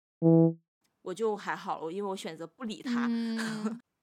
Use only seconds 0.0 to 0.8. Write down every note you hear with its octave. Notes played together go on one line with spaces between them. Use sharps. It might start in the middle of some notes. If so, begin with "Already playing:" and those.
E3